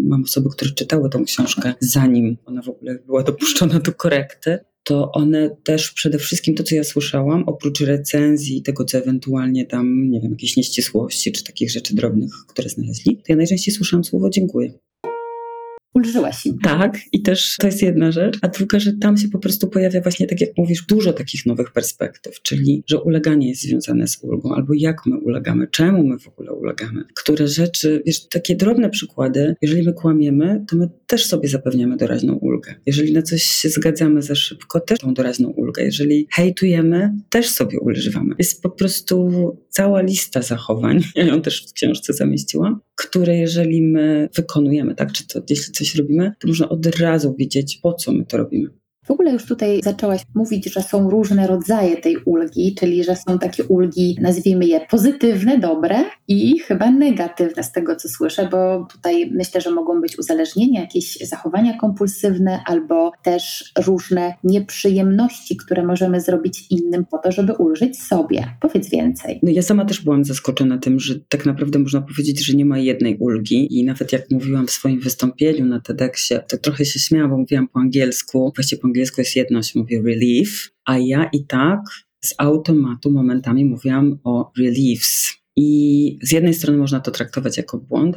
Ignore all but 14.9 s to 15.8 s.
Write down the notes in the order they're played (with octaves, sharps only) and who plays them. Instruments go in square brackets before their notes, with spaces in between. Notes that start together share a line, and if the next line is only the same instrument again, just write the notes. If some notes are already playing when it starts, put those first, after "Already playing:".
[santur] A#4